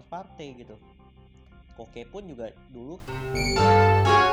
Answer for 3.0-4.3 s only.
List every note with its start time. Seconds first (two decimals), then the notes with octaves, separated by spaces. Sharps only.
3.08 C3
3.34 G1 C#7 D7
3.56 G2 F4 A4 F5 A5
4.05 C#4 F4 F#4 G#4 C#5 G#5